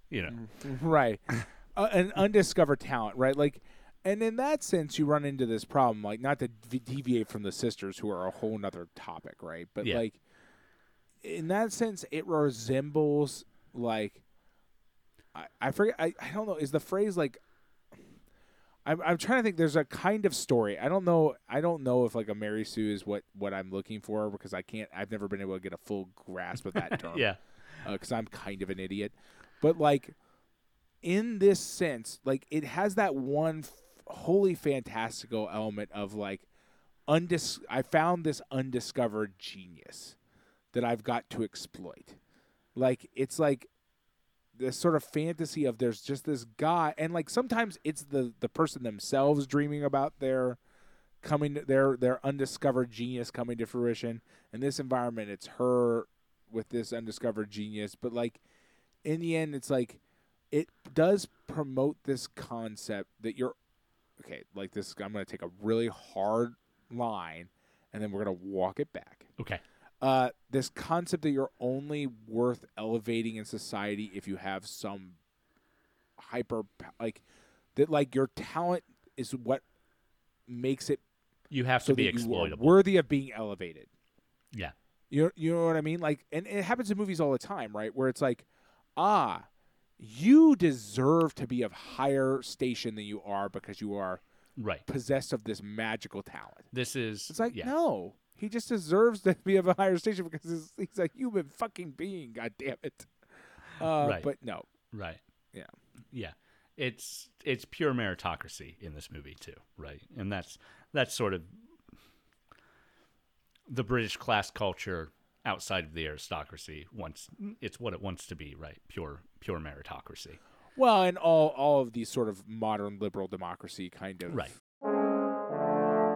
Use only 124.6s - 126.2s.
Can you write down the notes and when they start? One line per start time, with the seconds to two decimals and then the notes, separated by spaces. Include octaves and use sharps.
124.83 G#3 A3 C4 C#4
125.49 D3 F3 A3